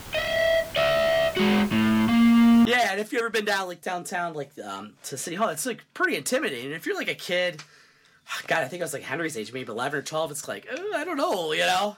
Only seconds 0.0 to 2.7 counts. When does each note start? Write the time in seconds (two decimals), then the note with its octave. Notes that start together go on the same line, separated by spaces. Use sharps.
0.15 D#5 E5
0.76 D5 E5
1.36 G#3 F#4
1.72 A2
2.09 A#3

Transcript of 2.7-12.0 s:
yeah, and if you ever been down like downtown, like um, to City Hall, it's like pretty intimidating. If you're like a kid, God, I think I was like Henry's age, maybe eleven or twelve. It's like uh, I don't know, you know.